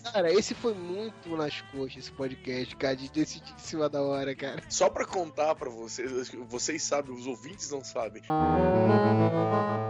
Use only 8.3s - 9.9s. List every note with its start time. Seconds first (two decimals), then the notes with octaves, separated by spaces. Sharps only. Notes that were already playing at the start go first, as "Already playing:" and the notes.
Already playing: D#3
8.39 E2
8.55 F#3
8.72 A2
8.87 G#3
9.03 A2
9.18 E3
9.35 A2
9.51 G#3
9.67 A2